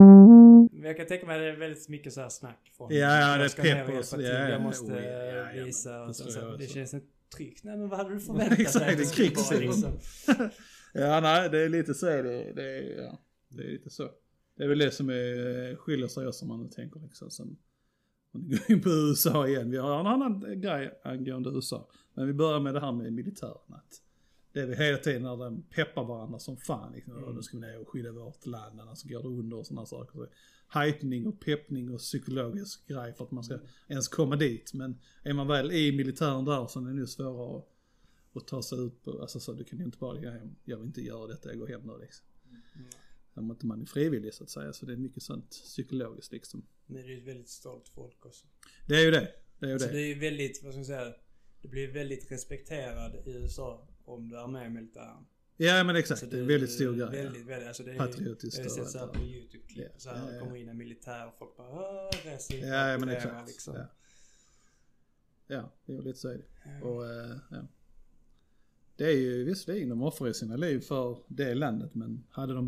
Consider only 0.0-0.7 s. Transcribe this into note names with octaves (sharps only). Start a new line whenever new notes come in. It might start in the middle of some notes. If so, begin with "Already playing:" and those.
Already playing: G3
A#3